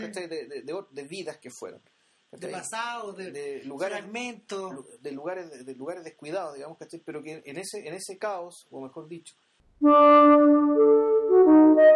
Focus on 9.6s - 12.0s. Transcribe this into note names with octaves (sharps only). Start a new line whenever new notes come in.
D4
A4
F#4
D#4
D#5